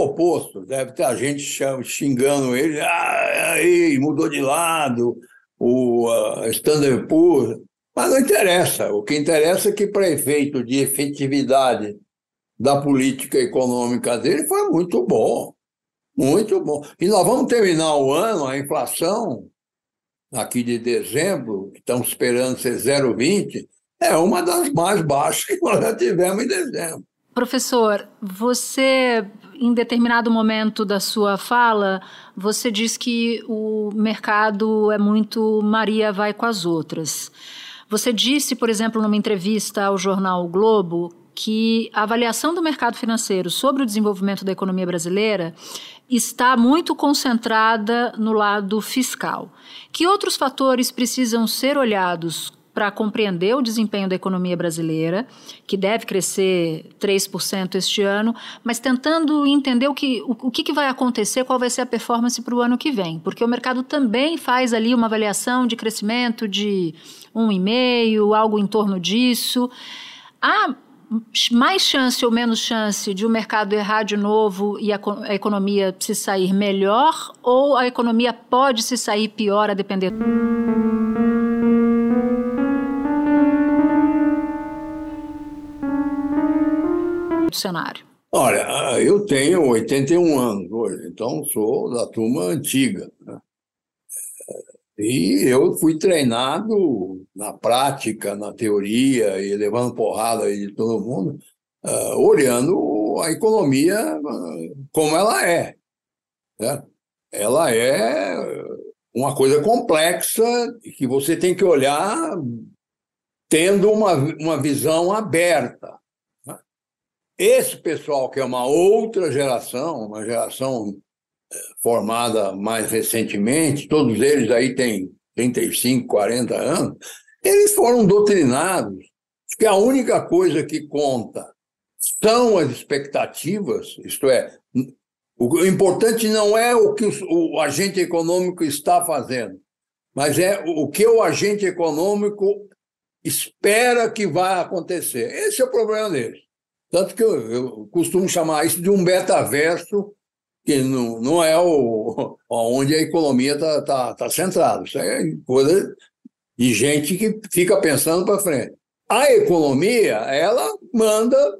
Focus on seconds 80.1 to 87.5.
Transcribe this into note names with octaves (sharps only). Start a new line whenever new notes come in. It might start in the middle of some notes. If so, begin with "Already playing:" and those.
Already playing: A3
A#3
A3
A#3
A#3
B3
C#4
D4
D4
C#4
D4
D#4
D4
C#4
D4
D4
D#4
F4
E4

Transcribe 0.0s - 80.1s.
oposto, deve ter a gente xingando ele, ah, aí, mudou de lado, o uh, Standard Poor's, mas não interessa. O que interessa é que, para efeito de efetividade da política econômica dele, foi muito bom. Muito bom. E nós vamos terminar o ano, a inflação, aqui de dezembro, que estamos esperando ser 0,20, é uma das mais baixas que nós já tivemos em dezembro. Professor, você, em determinado momento da sua fala, você diz que o mercado é muito Maria vai com as outras. Você disse, por exemplo, numa entrevista ao jornal o Globo, que a avaliação do mercado financeiro sobre o desenvolvimento da economia brasileira está muito concentrada no lado fiscal. Que outros fatores precisam ser olhados para compreender o desempenho da economia brasileira, que deve crescer 3% este ano, mas tentando entender o que, o, o que, vai acontecer, qual vai ser a performance para o ano que vem. Porque o mercado também faz ali uma avaliação de crescimento de 1,5%, algo em torno disso. Há mais chance ou menos chance de o mercado errar de novo e a, a, economia se sair melhor ou a economia pode se sair pior a depender